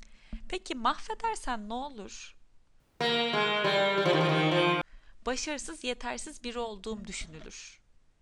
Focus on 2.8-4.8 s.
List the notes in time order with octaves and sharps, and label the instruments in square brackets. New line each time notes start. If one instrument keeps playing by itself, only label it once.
[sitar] A#3
G#3
G3
G3
F3
D#3
F3
D#3
F3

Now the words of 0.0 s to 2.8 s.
Peki mahvedersen ne olur?